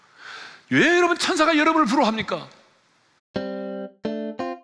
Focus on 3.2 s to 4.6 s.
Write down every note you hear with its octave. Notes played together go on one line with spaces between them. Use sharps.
G3 C4
A3 D4
C4 F4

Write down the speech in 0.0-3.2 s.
왜 여러분 천사가 여러분을 부러워합니까?